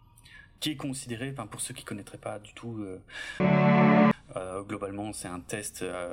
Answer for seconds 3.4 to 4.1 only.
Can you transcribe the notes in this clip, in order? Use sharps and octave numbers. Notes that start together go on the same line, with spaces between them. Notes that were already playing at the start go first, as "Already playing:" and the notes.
Already playing: D3 F#3 A3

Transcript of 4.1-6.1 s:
globalement c'est un test